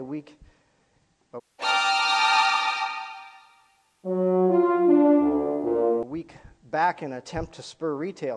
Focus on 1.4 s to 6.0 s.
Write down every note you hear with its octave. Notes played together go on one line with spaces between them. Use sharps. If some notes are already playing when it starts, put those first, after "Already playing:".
G5 A5 A#5 D6 D#6 F6
F#3
F4
D4
D2
A#2